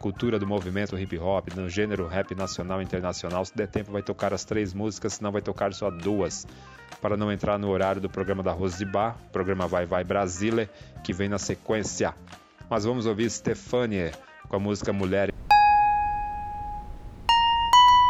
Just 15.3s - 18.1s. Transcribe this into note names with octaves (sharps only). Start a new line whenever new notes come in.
G#5
A#5
B5
B5